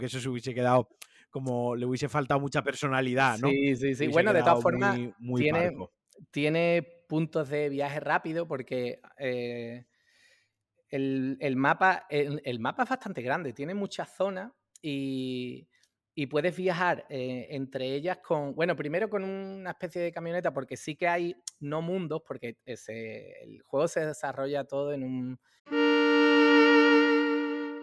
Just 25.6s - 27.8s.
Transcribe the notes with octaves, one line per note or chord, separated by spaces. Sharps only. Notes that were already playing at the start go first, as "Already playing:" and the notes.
D4 A#4